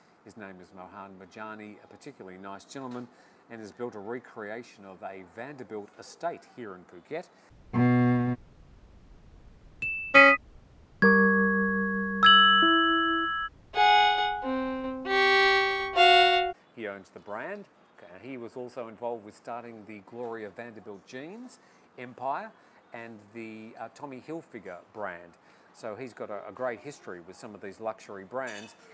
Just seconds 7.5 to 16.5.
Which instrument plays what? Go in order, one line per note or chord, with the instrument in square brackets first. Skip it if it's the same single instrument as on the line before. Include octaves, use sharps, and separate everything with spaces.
[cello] B2
[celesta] E7
[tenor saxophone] C#4 [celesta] D#6 B6 D#7
[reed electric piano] G3 A#4 D6 [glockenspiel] C#6 G#6
[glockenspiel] E6 G#6 F#7
[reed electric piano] E4
[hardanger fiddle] G#4 F#5
C4
G4 C#6
F#4 F5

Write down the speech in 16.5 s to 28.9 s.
He owns the brand. He was also involved with starting the Gloria Vanderbilt jeans empire and the uh, Tommy Hilfiger brand. So he's got a, a, great history with some of these luxury brands.